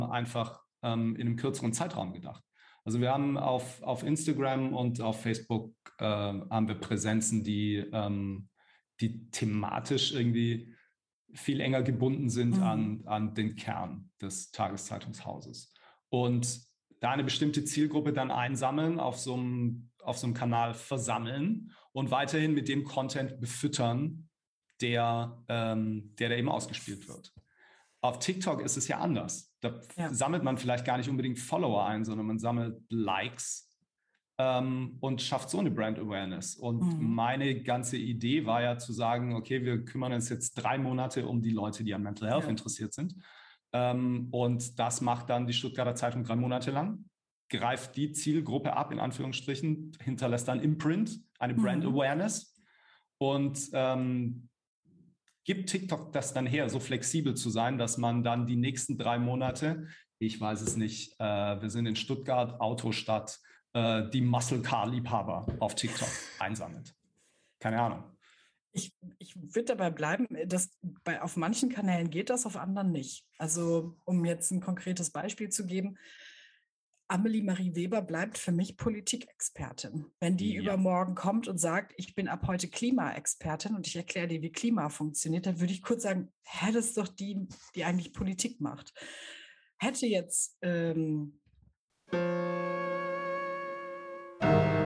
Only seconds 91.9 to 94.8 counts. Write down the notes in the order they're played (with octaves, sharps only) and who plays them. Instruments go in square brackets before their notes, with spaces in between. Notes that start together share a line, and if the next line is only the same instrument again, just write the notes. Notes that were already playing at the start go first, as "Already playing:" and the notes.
[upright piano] F3 [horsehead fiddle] C#5
[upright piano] C2 [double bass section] G#2 D#3 [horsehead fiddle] E5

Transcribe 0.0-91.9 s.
einfach ähm, in einem kürzeren Zeitraum gedacht? Also wir haben auf, auf Instagram und auf Facebook äh, haben wir Präsenzen, die, ähm, die thematisch irgendwie viel enger gebunden sind mhm. an, an den Kern des Tageszeitungshauses. Und da eine bestimmte Zielgruppe dann einsammeln, auf so einem, auf so einem Kanal versammeln und weiterhin mit dem Content befüttern, der, ähm, der da eben ausgespielt wird. Auf TikTok ist es ja anders. Da ja. sammelt man vielleicht gar nicht unbedingt Follower ein, sondern man sammelt Likes ähm, und schafft so eine Brand Awareness. Und mhm. meine ganze Idee war ja zu sagen, okay, wir kümmern uns jetzt drei Monate um die Leute, die an Mental Health ja. interessiert sind. Ähm, und das macht dann die Stuttgarter Zeitung drei Monate lang, greift die Zielgruppe ab, in Anführungsstrichen, hinterlässt dann Imprint, eine Brand mhm. Awareness. Und ähm, gibt TikTok das dann her, so flexibel zu sein, dass man dann die nächsten drei Monate, ich weiß es nicht, äh, wir sind in Stuttgart, Autostadt, äh, die Muscle Car Liebhaber auf TikTok einsammelt? Keine Ahnung. Ich, ich würde dabei bleiben, dass bei, auf manchen Kanälen geht das, auf anderen nicht. Also, um jetzt ein konkretes Beispiel zu geben, Amelie Marie Weber bleibt für mich Politikexpertin. Wenn die ja. übermorgen kommt und sagt, ich bin ab heute Klimaexpertin und ich erkläre dir, wie Klima funktioniert, dann würde ich kurz sagen, hä, das ist doch die, die eigentlich Politik macht. Hätte jetzt ähm,